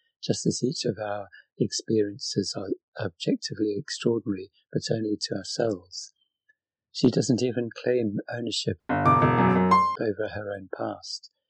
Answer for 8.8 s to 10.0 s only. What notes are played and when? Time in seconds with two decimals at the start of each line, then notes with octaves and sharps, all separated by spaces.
8.89 G1
9.05 E1 D6
9.22 E1
9.38 F#2
9.55 F#2
9.71 C6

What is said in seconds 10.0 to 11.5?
over her own past.